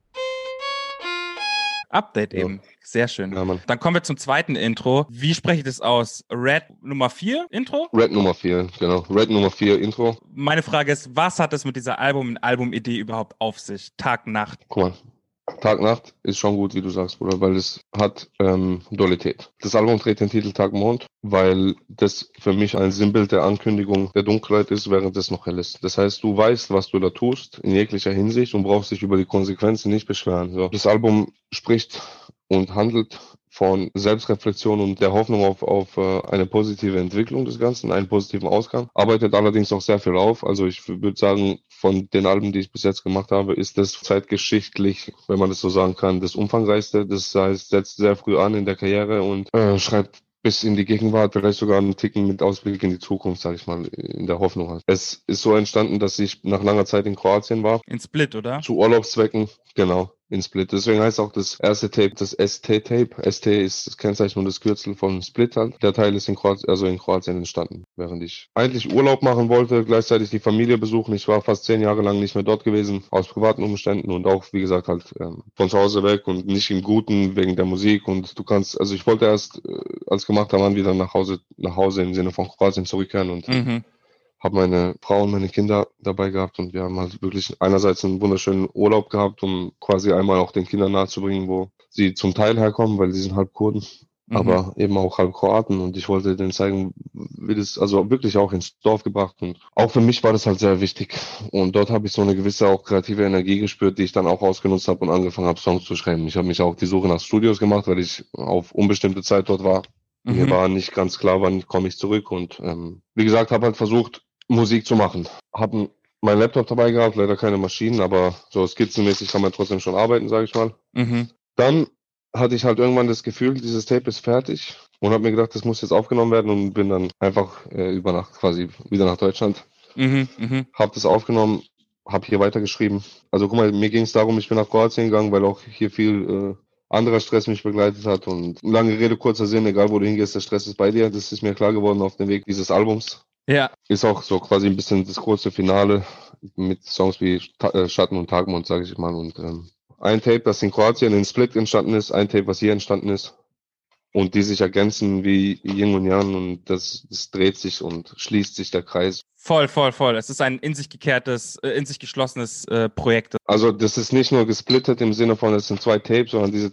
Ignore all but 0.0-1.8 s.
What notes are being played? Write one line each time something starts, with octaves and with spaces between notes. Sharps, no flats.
C5
C#5
F4
G#5